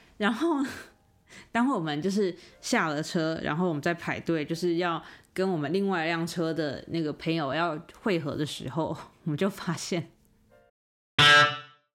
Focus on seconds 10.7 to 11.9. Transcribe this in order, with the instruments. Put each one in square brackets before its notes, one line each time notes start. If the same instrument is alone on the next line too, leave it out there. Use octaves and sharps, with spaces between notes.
[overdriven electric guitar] D3